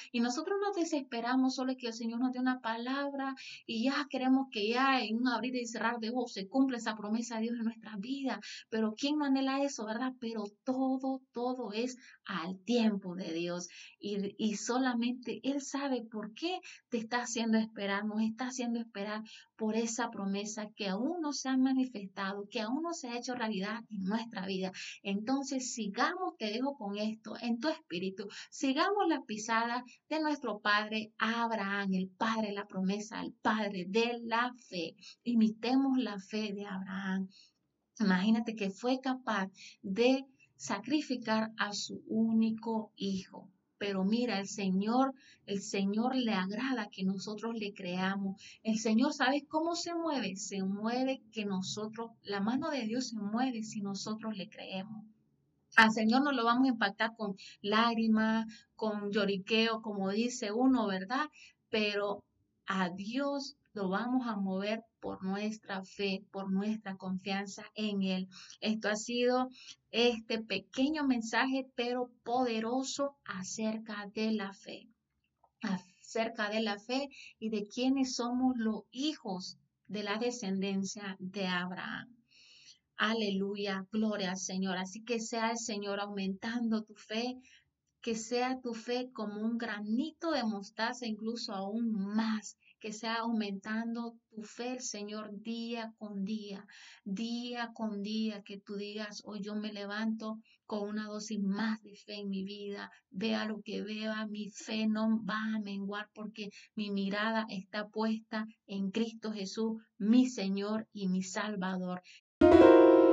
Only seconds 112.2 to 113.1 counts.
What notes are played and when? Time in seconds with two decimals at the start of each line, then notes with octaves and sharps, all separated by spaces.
112.41 D#4 F4
112.51 E4 F#4
112.61 A#4 C5